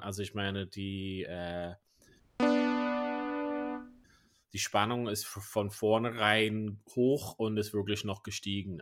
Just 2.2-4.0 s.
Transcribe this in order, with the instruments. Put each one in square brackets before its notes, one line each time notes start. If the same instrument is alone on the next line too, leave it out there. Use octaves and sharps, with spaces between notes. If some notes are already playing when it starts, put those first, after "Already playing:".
[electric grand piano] B3 D4